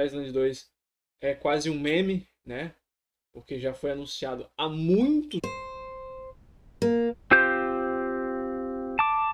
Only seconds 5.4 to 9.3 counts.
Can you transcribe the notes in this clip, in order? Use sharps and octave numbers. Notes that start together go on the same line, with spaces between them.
C5
A#3
C4 F4 G4 C5 G6
A5 D6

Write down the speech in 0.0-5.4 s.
Island 2 é quase um meme, né? porque já foi anunciado há muito